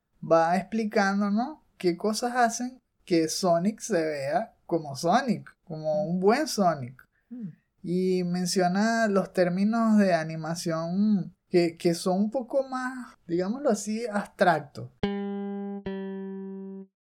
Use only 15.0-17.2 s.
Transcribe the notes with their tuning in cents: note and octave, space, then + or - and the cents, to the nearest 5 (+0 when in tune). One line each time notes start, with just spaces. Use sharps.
G3 +35
G3 -25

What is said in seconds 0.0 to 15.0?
va explicándonos qué cosas hacen que Sonic se vea como Sonic, como un buen Sonic. Y menciona los términos de animación que, que son un poco más, digámoslo así, abstractos.